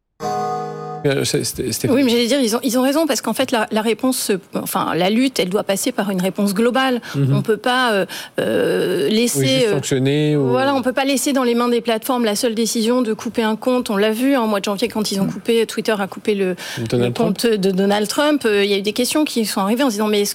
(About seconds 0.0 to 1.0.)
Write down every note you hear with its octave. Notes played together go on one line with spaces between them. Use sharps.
D#3 G#3 B3